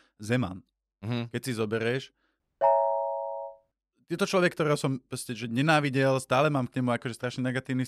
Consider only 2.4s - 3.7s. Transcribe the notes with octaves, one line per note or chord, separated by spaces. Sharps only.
C#5 E5 G#5 A#5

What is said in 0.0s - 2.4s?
Zeman. Mm-hmm. Keď si zoberieš,